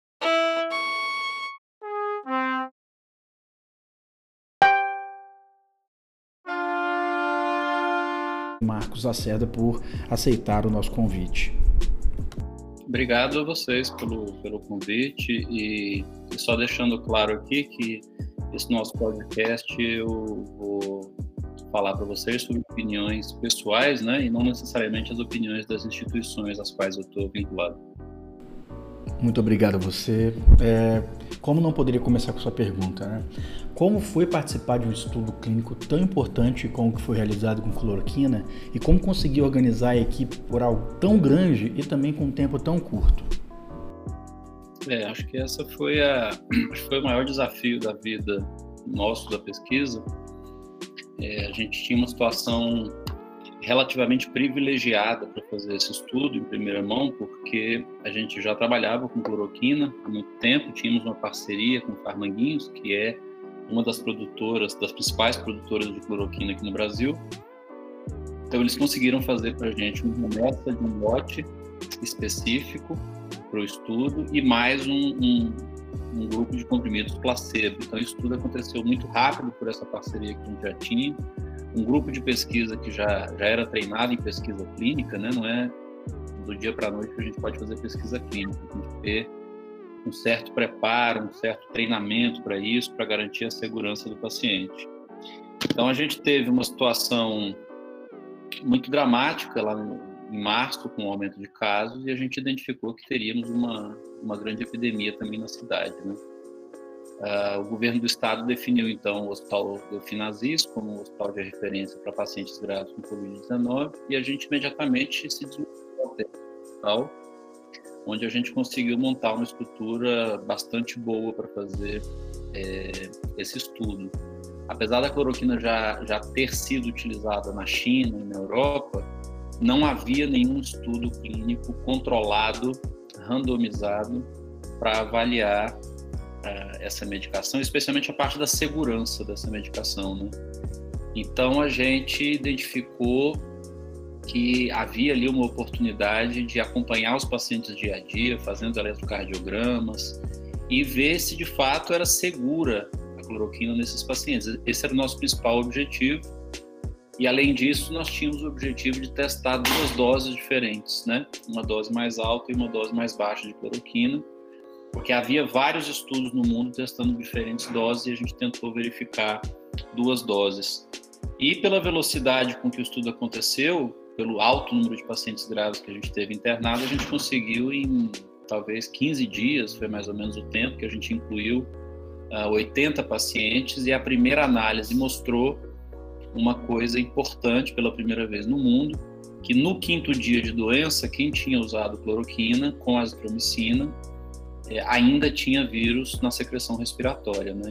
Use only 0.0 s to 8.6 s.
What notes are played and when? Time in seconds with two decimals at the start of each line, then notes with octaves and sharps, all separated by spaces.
0.21 E4
0.71 C#6
1.83 G#4
2.25 C4
4.62 G5
6.48 D4 F4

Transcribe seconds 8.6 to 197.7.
Marcos Lacerda, por aceitar o nosso convite. Obrigado a vocês pelo, pelo convite e, só deixando claro aqui que esse nosso podcast eu vou falar para vocês sobre opiniões pessoais, né, e não necessariamente as opiniões das instituições às quais eu estou vinculado. Muito obrigado a você. É, como não poderia começar com sua pergunta, né? Como foi participar de um estudo clínico tão importante como o que foi realizado com cloroquina e como conseguir organizar a equipe por algo tão grande e também com um tempo tão curto? É, acho que essa foi a foi o maior desafio da vida nosso da pesquisa. É, a gente tinha uma situação relativamente privilegiada para fazer esse estudo em primeira mão, porque a gente já trabalhava com cloroquina há muito tempo, tínhamos uma parceria com Farmanguinhos, que é uma das produtoras, das principais produtoras de cloroquina aqui no Brasil. Então eles conseguiram fazer para a gente uma remessa de um lote específico para o estudo e mais um, um, um, grupo de comprimidos placebo. Então isso tudo aconteceu muito rápido por essa parceria que a gente já tinha. Um grupo de pesquisa que já, já era treinado em pesquisa clínica, né? não é do dia para a noite que a gente pode fazer pesquisa clínica. A gente ter um certo preparo, um certo treinamento para isso, para garantir a segurança do paciente. Então, a gente teve uma situação muito dramática lá em março, com o aumento de casos, e a gente identificou que teríamos uma, uma grande epidemia também na cidade. Né? Uh, o governo do estado definiu, então, o Hospital Delfinazis como um hospital de referência para pacientes graves com Covid-19, e a gente imediatamente se deslocou ao hospital onde a gente conseguiu montar uma estrutura bastante boa para fazer é, esse estudo. Apesar da cloroquina já, já ter sido utilizada na China e na Europa, não havia nenhum estudo clínico controlado, randomizado, para avaliar essa medicação, especialmente a parte da segurança dessa medicação. Né? Então, a gente identificou que havia ali uma oportunidade de acompanhar os pacientes dia a dia, fazendo eletrocardiogramas e ver se de fato era segura a cloroquina nesses pacientes. Esse era o nosso principal objetivo. E além disso, nós tínhamos o objetivo de testar duas doses diferentes, né? Uma dose mais alta e uma dose mais baixa de cloroquina, porque havia vários estudos no mundo testando diferentes doses e a gente tentou verificar duas doses. E pela velocidade com que o estudo aconteceu, pelo alto número de pacientes graves que a gente teve internado, a gente conseguiu em talvez 15 dias, foi mais ou menos o tempo que a gente incluiu uh, ah, 80 pacientes e a primeira análise mostrou uma coisa importante pela primeira vez no mundo, que no quinto dia de doença, quem tinha usado cloroquina com azitromicina é, ainda tinha vírus na secreção respiratória. Né?